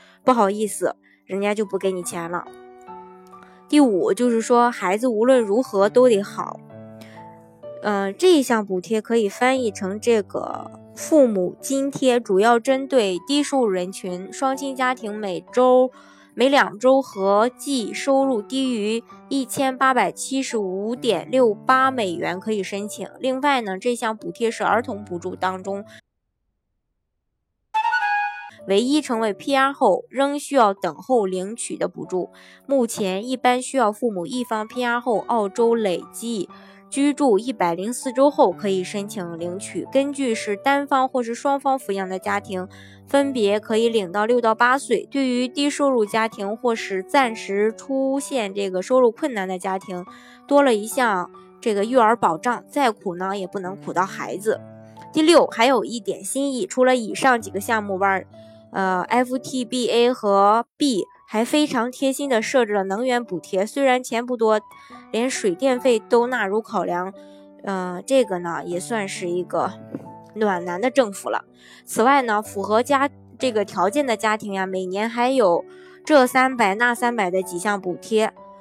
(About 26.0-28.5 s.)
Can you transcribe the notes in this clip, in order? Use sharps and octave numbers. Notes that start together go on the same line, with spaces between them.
A5
A#5
F#6
G#5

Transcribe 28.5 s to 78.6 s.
唯一成为 PR 后仍需要等候领取的补助。目前一般需要父母一方 PR 后澳洲累计。居住一百零四周后可以申请领取。根据是单方或是双方抚养的家庭，分别可以领到六到八岁。对于低收入家庭或是暂时出现这个收入困难的家庭，多了一项这个育儿保障，再苦呢也不能苦到孩子。第六，还有一点心意，除了以上几个项目外，呃，FTBA 和 B。还非常贴心的设置了能源补贴，虽然钱不多，连水电费都纳入考量，嗯，这个呢也算是一个暖男的政府了。此外呢，符合家这个条件的家庭呀，每年还有这三百那三百的几项补贴，